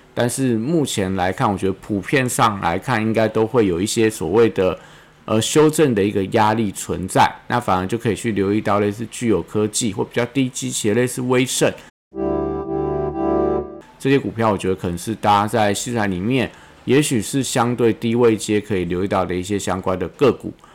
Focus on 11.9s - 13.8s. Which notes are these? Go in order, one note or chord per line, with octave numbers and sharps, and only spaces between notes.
D2 D3 G3 E4 G4
D2 D3 G3 E4 G4
D2 D3 G3 E4 G4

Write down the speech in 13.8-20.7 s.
这些股票，我觉得可能是大家在市场里面。也许是相对低位阶可以留意到的一些相关的个股。